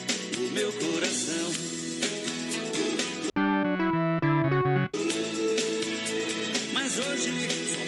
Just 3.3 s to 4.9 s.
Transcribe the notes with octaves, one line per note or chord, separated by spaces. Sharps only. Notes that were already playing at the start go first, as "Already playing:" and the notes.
G3 D4
F#3
E4
E3
D3 E4
C#3
F#4
C#3
F#3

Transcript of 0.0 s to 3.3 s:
o meu coração.